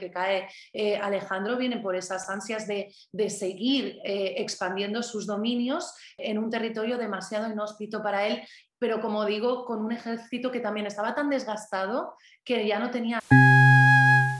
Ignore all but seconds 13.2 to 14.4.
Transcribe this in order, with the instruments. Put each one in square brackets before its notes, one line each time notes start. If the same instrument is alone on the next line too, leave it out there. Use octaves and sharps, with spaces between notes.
[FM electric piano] C3 [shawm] G#5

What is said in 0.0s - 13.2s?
que cae eh, Alejandro viene por esas ansias de, seguir eh, expandiendo sus dominios en un territorio demasiado inhóspito para él pero como digo, con un ejército que también estaba tan desgastado que ya no tenía